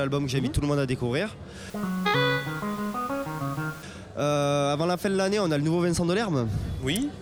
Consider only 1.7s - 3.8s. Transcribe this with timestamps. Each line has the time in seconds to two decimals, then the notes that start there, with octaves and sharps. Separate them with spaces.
1.74 G#3
1.83 F#3
2.06 G#4
2.14 C#3 B4
2.46 D#3
2.62 G#3
2.78 G#3
2.94 B3
3.10 C#4
3.26 D#3
3.41 C#3
3.57 D#3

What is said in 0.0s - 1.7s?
album que j'invite Mhm. tout le monde à découvrir.